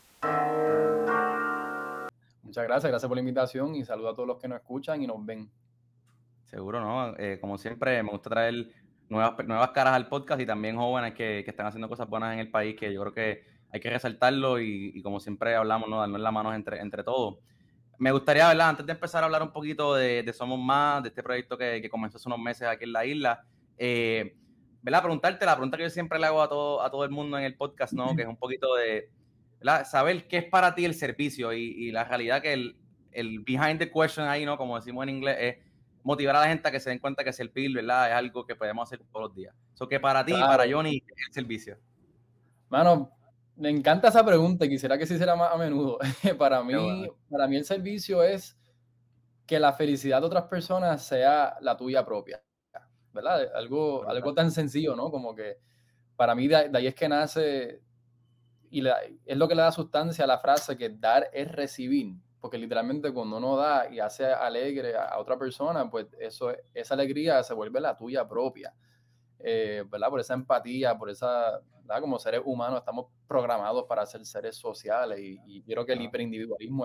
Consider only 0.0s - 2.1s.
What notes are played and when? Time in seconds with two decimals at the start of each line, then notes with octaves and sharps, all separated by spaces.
0.22 D3 D#3 C4 E5
0.67 A2
1.07 D4 F#4 A#4 C5